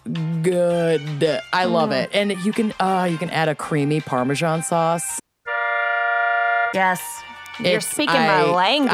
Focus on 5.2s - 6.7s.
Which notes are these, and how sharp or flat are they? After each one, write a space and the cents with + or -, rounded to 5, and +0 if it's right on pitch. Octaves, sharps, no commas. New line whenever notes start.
A#4 +30 D5 -5 F5 +0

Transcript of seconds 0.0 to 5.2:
good. I love it. And you can uh you can add a creamy Parmesan sauce.